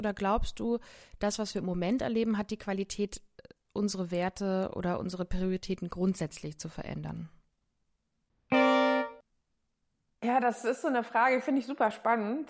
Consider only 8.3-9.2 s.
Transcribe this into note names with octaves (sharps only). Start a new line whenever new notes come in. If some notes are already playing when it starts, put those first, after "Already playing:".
C4 A#4 D5